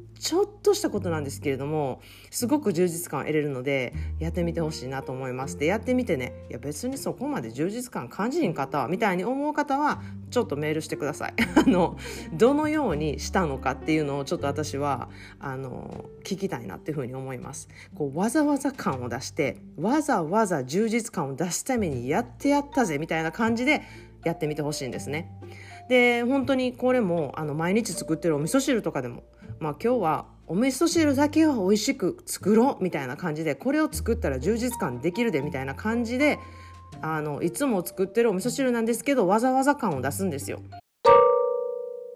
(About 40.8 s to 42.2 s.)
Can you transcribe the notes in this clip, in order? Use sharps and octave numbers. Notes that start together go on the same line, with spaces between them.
A#4 B4 C#5 A#5 D6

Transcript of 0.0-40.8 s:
ちょっとしたことなんですけれどもすごく充実感を得れるのでやってみてほしいなと思いますでやってみてねいや別にそこまで充実感感じひんかったわみたいに思う方はちょっとメールしてください。あのどのようにしたのかっていうのをちょっと私はあの聞きたいなっていうふうに思います。こうわざわざ感を出してわざわざ充実感を出すためにやってやったぜみたいな感じでやってみてほしいんですね。で本当にこれもあの毎日作ってるお味噌汁とかでもまあ今日はお味噌汁だけは美味しく作ろうみたいな感じでこれを作ったら充実感できるでみたいな感じであのいつも作ってるお味噌汁なんですけどわざわざ感を出すんですよ。